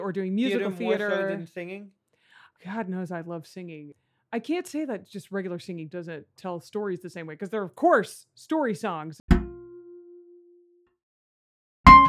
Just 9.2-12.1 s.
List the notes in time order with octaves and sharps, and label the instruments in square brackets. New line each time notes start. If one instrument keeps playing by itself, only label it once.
[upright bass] F4
[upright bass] C#4 [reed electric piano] C6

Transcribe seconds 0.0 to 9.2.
or doing musical more theater. so than singing. God knows I love singing. I can't say that just regular singing doesn't tell stories the same way because there are, of course, story songs